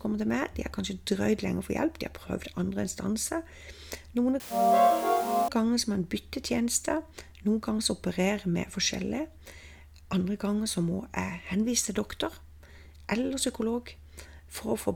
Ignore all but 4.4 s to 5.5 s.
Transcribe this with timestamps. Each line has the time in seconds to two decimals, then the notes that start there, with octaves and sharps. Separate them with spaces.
4.50 G3 A#3
4.72 A#3 C5 C#5 E5 F5
4.91 E4
5.02 F#4 G#4 A#4 F5 G5
5.21 G#3 A#3 C4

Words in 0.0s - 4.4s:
kommer til meg, de har kanskje drøyd lenger for hjelp, de har prøvd andre instanser. Noen